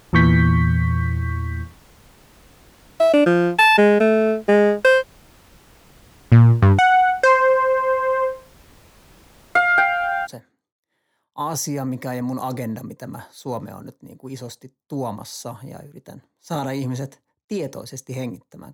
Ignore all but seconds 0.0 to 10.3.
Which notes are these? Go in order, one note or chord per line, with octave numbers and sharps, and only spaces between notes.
E2 A#2 E3 C#6 G6 B6
E5
D4
F3
A5
G#3
A3
G#3
C5
A#2
G2
F#5
C5
F5
G5